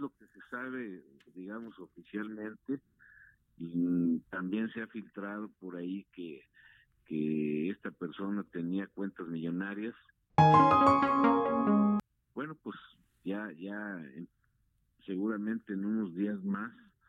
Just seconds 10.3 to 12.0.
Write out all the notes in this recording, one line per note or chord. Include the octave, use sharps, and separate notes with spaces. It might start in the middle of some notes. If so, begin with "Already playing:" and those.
D#3 G#5
C6
C#4
D#6
C#4
C#6
C#4
A#3
C#4
G#3